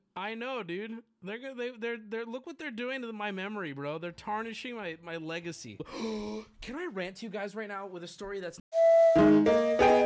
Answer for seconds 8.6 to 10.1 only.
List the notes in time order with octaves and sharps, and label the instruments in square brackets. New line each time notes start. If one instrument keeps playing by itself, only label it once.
[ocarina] E5
[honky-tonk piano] D#3 G#3
[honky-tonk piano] A#3 [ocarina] D#5
[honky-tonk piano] B3 G#4 G5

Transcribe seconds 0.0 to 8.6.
I know, dude. They're gonna they they're they're look what they're doing to my memory, bro. They're tarnishing my my legacy. Can I rant to you guys right now with a story that's